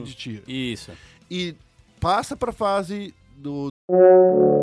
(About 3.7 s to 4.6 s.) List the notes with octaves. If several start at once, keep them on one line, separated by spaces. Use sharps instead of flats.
F#3
D2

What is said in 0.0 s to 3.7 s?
mid-tier, Isso. e passa pra fase do,